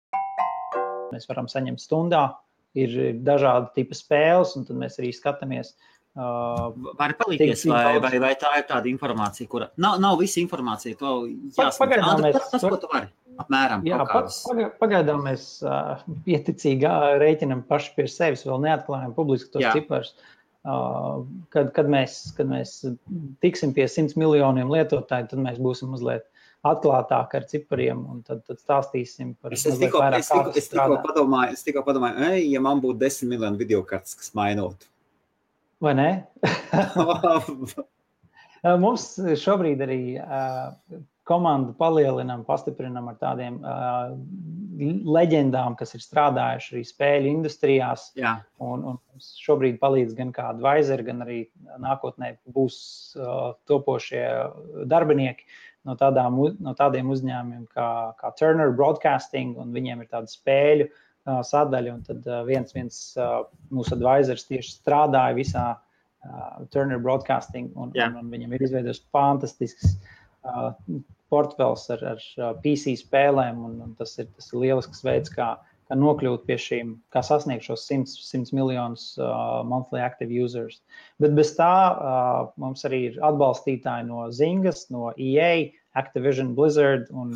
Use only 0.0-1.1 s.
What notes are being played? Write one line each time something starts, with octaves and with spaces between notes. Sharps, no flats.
G5 B5
F5 F#5 A5 A#5 C6
C#4 F#4 B4 D5 D6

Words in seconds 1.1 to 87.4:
mēs varam saņemt stundā. Ir dažādi tipi spēles, un tad mēs arī skatāmies. Uh, Var palīdzēt, vai, vai, vai tā ir tāda informācija, kura nav, nav visa informācija. To jāsaka. Tas, tas, ko tu vari. Apmēram, jā, pagaidām mēs uh, pieticīgi rēķinam paši pie sevis, vēl neatklājam publiski tos ciparus. Kad, kad, mēs, kad mēs tiksim pie 100 miljoniem lietotāju, tad mēs būsim mazliet atklātāki ar cipariem un tad, tad stāstīsim par to. Es tikko, es tikko, padomāju, es tikko padomāju ej, ja man būtu 10 miljoni video kartes, kas mainotu. Vai ne? Mums šobrīd arī komandu palielinām, pastiprinām ar tādiem uh, leģendām, kas ir strādājuši arī spēļu industrijās. Jā. Un, un šobrīd palīdz gan kā advisor, gan arī nākotnē būs uh, topošie darbinieki no, tādām, no tādiem uzņēmumiem kā, kā Turner Broadcasting, un viņiem ir tāda spēļu uh, sadaļa. Un tad uh, viens, viens uh, mūsu advisors tieši strādāja visā uh, Turner Broadcasting, un, Jā. un, un viņam ir izveidojis fantastisks uh, portfels ar, ar PC spēlēm, un, un tas, ir, tas ir lielisks veids, kā, kā nokļūt pie šīm, kā sasniegt šos 100, 100 miljonus uh, monthly active users. Bet bez tā uh, mums arī ir atbalstītāji no Zingas, no EA, Activision, Blizzard un